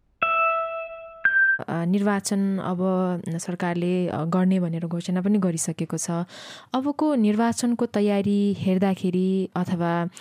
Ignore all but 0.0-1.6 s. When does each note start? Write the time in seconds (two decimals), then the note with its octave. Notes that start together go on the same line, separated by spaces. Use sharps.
0.23 E5
1.25 G6